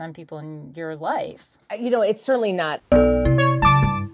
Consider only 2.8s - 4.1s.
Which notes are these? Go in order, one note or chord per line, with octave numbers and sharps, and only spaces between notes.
B1 B3 A4 D5
C3 E4
C#5
C#3 F#3 A5 D6
G2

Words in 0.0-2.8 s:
on people in your life? Uh, you know, it's certainly not.